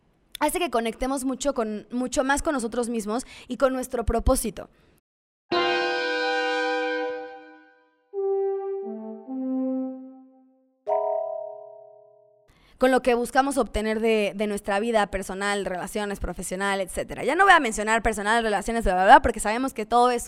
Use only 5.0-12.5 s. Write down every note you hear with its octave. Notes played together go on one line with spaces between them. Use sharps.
D#4 F4 B4 F5 G5
G4
A3
C4
G#4 D#5 E5 F#5 A#5 B5